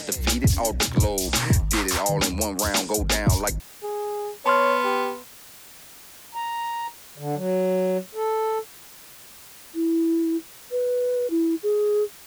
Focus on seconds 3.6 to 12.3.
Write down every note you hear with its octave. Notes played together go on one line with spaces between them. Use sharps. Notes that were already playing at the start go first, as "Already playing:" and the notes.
G#4
B3 C#5 A5 C6 F6
G4
A#5
D3
F#3
A4
E4
B4
E4
G#4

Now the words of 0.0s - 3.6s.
defeated all the globe. Did it all in one round, go down like